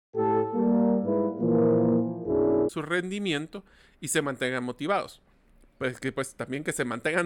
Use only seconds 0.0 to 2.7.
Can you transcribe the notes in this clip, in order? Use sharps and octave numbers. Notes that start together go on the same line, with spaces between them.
A2 G4 A4
G3 A#3
G#2 E4 B4
A#2 E3 F3 A#3
B1 F#2 D4 E4 G#4